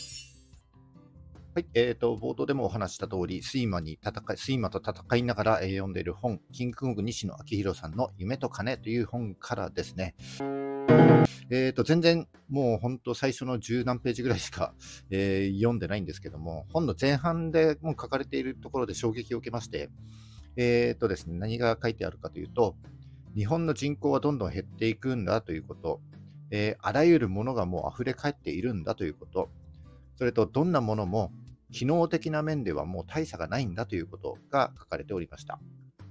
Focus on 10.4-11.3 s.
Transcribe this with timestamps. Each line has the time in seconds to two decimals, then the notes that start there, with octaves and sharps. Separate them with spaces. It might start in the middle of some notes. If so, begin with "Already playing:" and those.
Already playing: C#3
10.88 B2 D#3
10.98 C#3 E3
11.08 B2 D#3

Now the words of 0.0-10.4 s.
はい。えっ、ー、と、冒頭でもお話した通り、睡魔に戦い、睡魔と戦いながら、え、読んでいる本、キングコング西野昭弘さんの夢と金という本からですね、